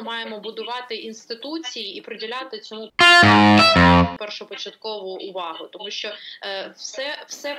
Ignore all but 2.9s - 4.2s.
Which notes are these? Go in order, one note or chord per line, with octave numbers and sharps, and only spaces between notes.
F4
G#2
E5
F2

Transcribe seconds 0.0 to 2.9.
маємо будувати інституції і приділяти цьому